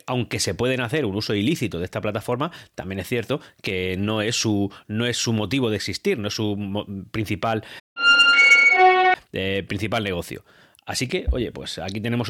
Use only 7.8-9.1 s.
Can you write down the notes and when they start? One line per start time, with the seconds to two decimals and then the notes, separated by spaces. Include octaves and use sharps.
8.01 F6
8.37 C#7
8.74 F#4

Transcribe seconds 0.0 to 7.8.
aunque se pueden hacer un uso ilícito de esta plataforma, también es cierto que no es su, no es su motivo de existir, no es su principal,